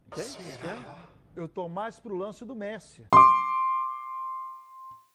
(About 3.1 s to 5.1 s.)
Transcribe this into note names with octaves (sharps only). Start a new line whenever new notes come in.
C6 D6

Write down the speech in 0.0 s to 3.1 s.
Quem? Quem? Eu tô mais pro lance do Messi.